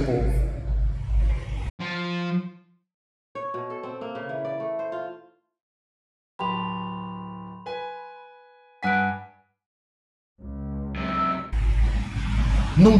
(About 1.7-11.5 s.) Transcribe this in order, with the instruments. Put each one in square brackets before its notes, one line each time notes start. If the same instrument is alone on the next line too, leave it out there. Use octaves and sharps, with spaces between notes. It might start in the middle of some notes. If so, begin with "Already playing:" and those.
[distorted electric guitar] F3
[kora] C#5
B2
A4
C4
A#3
C#3
E3
D5
A3
C5
F4
[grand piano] D1 G4 A5 [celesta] B5 C6 F7
[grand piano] B4 G#5
[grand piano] G2 G#5 B6 [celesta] F#5 F#6 D7
[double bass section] C#2
[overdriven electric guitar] F#2 C3 [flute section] E6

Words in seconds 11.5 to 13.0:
no